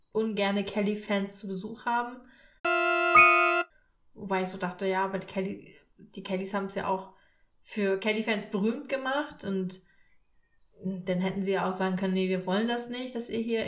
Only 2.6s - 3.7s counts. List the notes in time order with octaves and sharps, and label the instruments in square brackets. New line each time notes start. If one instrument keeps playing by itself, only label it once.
[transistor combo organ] F4 E5
[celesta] D#6 C#7 D#7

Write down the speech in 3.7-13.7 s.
Wobei ich so dachte, ja, aber die, Kelly, die Kellys haben es ja auch für Kelly-Fans berühmt gemacht und dann hätten sie ja auch sagen können, nee, wir wollen das nicht, dass ihr hier